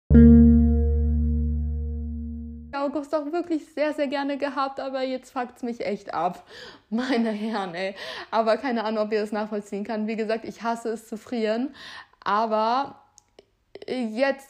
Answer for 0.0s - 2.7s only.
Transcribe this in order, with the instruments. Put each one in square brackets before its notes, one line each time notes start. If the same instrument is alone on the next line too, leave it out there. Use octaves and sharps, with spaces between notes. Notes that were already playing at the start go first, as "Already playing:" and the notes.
[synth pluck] D2 A#3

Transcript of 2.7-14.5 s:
August auch wirklich sehr, sehr gerne gehabt, aber jetzt fuckt es mich echt ab. Meine Herren, ey. Aber keine Ahnung, ob ihr das nachvollziehen kann. Wie gesagt, ich hasse es zu frieren, aber jetzt